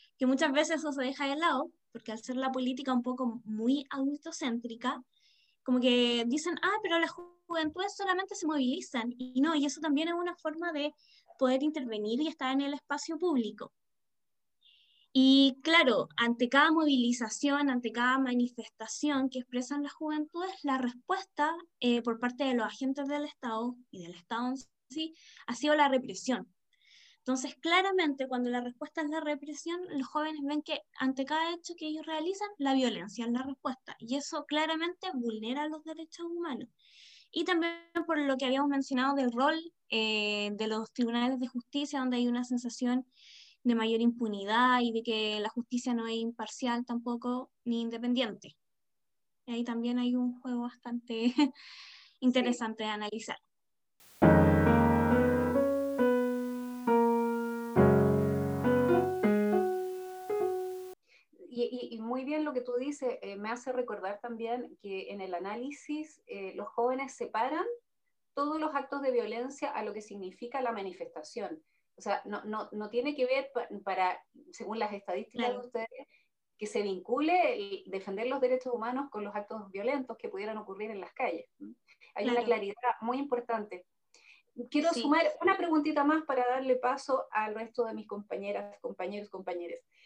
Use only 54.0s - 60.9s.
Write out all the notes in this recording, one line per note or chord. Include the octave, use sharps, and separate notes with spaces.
F2 D#3 G#3 C#4 D#4 D#5
A#3 A#4
B3 B4
C#4 C#5
B3 B4
A#3 A#4
F#2 C#3 G#3 C#4 F#4
B3 B4
F4
F#4
G#3 G#4
F#4
G#4
F#4